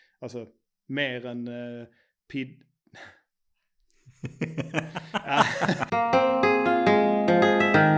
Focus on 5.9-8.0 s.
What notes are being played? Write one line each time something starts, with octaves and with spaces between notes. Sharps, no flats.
A#3
C4
G#4
F4
G#3
F3
G#4
E5
D#3